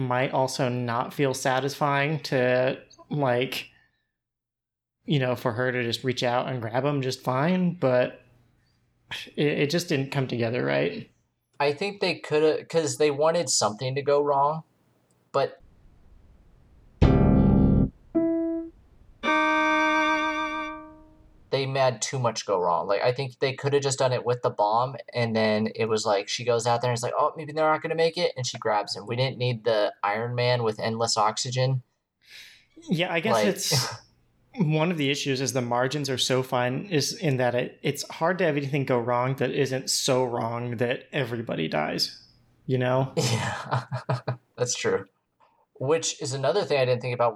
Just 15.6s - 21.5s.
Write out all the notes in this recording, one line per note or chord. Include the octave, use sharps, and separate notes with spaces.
D1 C2 G3
E4
D#4 D6